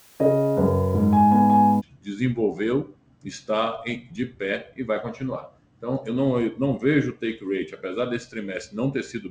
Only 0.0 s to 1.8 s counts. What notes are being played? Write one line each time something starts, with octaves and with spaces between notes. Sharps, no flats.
C#3 D#5
F#2 B4
G#2
G#5
B3 G#5
G#5